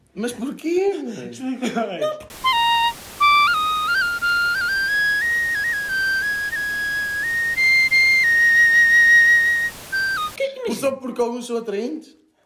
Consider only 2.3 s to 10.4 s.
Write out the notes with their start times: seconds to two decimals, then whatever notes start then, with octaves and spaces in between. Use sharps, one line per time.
2.44 C6
2.53 A#5
3.20 D6
3.47 F6
3.54 D#6
3.88 F6
3.95 G6
4.02 F6
4.22 F6
4.55 G6
4.61 F6
4.69 G6
4.88 G#6
5.22 A#6
5.55 G#6
5.64 A#6
5.73 G#6
5.89 G6
6.22 G#6
6.52 A#6
6.56 G#6
7.23 A#6
7.56 C7
7.91 C7
8.24 A#6
9.92 G6
10.17 D#6